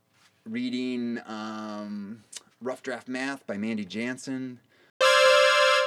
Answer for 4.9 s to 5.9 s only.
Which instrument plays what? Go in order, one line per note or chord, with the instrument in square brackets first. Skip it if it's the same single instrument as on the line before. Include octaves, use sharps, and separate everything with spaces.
[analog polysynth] C5 D5 E6 F6 G#6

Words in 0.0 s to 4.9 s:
reading um, Rough Draft Math by Mandy Jansen,